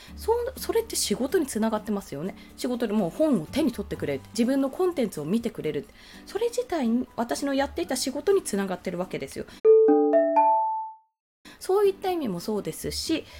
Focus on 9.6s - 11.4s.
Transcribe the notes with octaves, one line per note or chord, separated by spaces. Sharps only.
A4
D4
E5
A5